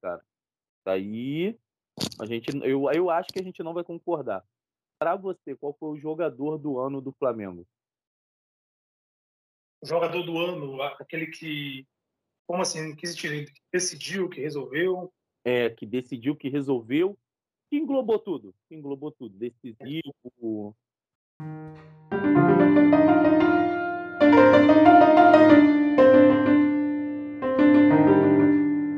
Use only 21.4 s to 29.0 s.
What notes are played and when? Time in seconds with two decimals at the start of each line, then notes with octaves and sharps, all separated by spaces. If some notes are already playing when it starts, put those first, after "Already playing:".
Already playing: D#3
22.12 G3 G4
22.24 D4
22.35 F3 F4
22.48 G3 G4
22.59 D4 D5
22.76 D4 D5
22.93 D#4 D#5
23.08 F4 F5
23.25 D#4 D#5
23.40 F4 F5
24.21 D4 D5
24.32 A#4
24.37 C4 C5
24.53 D4 D5
24.69 D#4 D#5
24.85 F4 F5
25.01 D#4 D#5
25.17 F4 F5
25.33 D#4 D#5
25.49 D4 D5
25.98 C4 C5
26.14 D4
26.30 C4
26.46 D4
27.42 C4
27.59 D4
27.74 D4
27.90 D#3 D#4
28.07 G3 G4
28.22 D4
28.40 D4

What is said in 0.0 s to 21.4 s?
cara. Aí a gente, eu, eu acho que a gente não vai concordar. Para você, qual foi o jogador do ano do Flamengo? O jogador do ano, aquele que, como assim, que decidiu, que resolveu? É, que decidiu, que resolveu, que englobou tudo, que englobou tudo, decisivo,